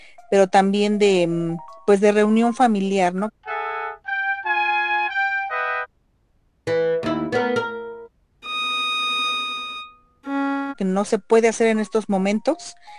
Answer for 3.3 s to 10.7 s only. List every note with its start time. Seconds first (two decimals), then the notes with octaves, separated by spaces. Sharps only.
3.47 G#4 A4 E5 F#5 G#5
4.07 G5
4.45 F4 G#5
5.09 G5
5.50 B4 D#5 E5 F#5 G5
6.67 E3
7.03 D#2 E4
7.32 B3 C#4 A#4
7.56 A#4
8.46 D#6
10.26 C#4